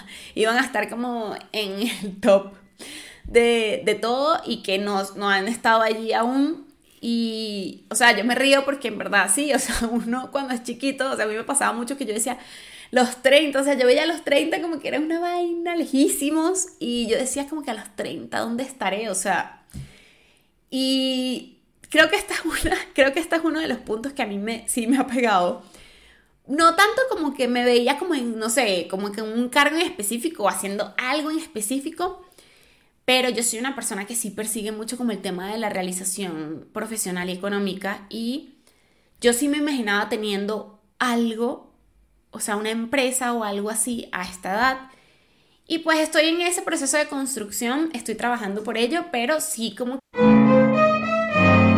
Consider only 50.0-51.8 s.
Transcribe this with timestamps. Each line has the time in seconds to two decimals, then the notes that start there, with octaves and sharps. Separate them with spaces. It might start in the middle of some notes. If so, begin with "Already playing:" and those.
50.15 C#3 E3 A3 B4
50.45 C5
50.73 D#5
51.03 E5
51.32 G2 D#3 F#3 A3 C4 D#5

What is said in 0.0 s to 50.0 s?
iban a estar como en el top de, todo y que no, no han estado allí aún. Y, o sea, yo me río porque en verdad sí, o sea, uno cuando es chiquito, o sea, a mí me pasaba mucho que yo decía, los 30, o sea, yo veía a los 30 como que era una vaina lejísimos y yo decía como que a los 30, ¿dónde estaré? O sea, y creo que esta es una, creo que este es uno de los puntos que a mí me, sí me ha pegado no tanto como que me veía como en, no sé, como que en un cargo en específico o haciendo algo en específico, pero yo soy una persona que sí persigue mucho como el tema de la realización profesional y económica y yo sí me imaginaba teniendo algo, o sea, una empresa o algo así a esta edad. Y pues estoy en ese proceso de construcción, estoy trabajando por ello, pero sí como